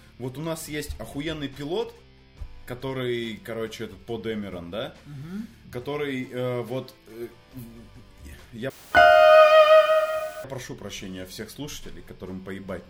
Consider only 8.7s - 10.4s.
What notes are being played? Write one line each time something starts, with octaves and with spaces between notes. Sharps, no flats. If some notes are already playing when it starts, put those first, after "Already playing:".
D#5 F5 F#6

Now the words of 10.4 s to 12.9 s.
прошу прощения всех слушателей, которым поебать